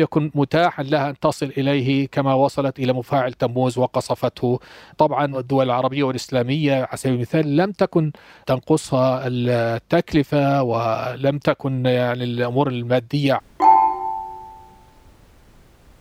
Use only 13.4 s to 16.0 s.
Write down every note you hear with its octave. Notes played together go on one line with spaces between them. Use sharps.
F#4 G5 A5